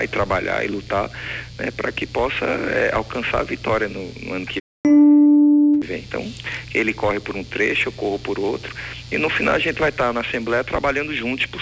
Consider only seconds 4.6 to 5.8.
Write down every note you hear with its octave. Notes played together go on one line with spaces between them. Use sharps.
D4